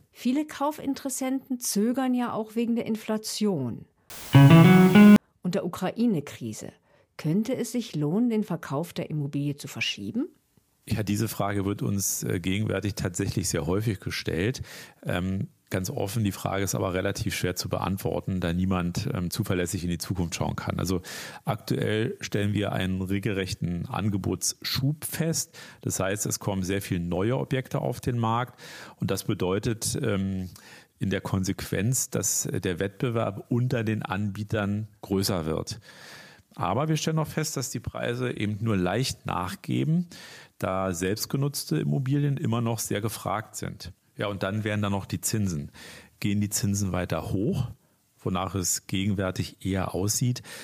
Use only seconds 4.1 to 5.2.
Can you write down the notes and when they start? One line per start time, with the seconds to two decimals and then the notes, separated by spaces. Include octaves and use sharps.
4.35 C#3
4.50 E3
4.64 F#3
4.95 G#3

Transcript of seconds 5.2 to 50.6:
und der Ukraine-Krise. Könnte es sich lohnen, den Verkauf der Immobilie zu verschieben? Ja, diese Frage wird uns äh, gegenwärtig tatsächlich sehr häufig gestellt. Ähm, ganz offen, die Frage ist aber relativ schwer zu beantworten, da niemand ähm, zuverlässig in die Zukunft schauen kann. Also aktuell stellen wir einen regelrechten Angebotsschub fest. Das heißt, es kommen sehr viele neue Objekte auf den Markt und das bedeutet, ähm, in der Konsequenz, dass der Wettbewerb unter den Anbietern größer wird. Aber wir stellen auch fest, dass die Preise eben nur leicht nachgeben, da selbstgenutzte Immobilien immer noch sehr gefragt sind. Ja, und dann wären da noch die Zinsen. Gehen die Zinsen weiter hoch, wonach es gegenwärtig eher aussieht,